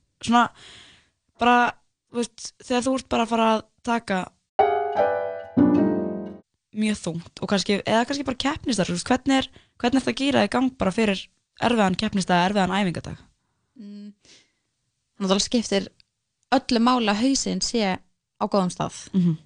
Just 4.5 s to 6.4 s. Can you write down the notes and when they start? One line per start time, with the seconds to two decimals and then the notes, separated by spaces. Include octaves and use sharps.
4.59 G4 G#4 F5 F#5
4.95 B4 D5 E5 G5 G#5
5.57 F2 F#3 B3 C#4 D4
5.77 F3 G3 A3 D#4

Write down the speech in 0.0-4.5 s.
svona bara, þú veist, þegar þú ert bara að fara að taka